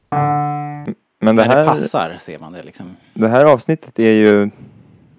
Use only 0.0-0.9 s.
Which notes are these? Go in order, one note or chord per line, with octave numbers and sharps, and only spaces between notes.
D3